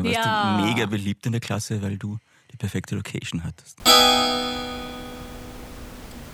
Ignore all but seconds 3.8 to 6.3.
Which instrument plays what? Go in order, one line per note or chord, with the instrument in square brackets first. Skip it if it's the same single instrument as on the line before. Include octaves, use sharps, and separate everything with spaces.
[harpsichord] B3 D#4 E5 G5 G#5